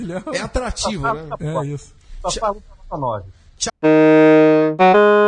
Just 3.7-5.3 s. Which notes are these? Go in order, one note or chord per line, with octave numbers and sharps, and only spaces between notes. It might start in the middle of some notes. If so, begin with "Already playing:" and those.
D#3
F#3
G#3